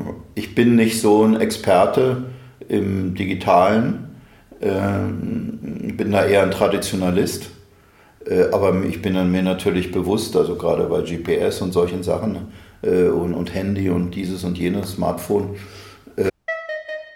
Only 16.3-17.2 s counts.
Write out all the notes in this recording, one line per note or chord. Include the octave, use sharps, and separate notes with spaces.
E5
D#5
D#5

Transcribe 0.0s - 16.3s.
ich bin nicht so ein Experte im Digitalen, ähm, ich bin da eher ein Traditionalist. Äh, aber ich bin mir natürlich bewusst, also gerade bei GPS und solchen Sachen äh, und, Handy und dieses und jenes Smartphone,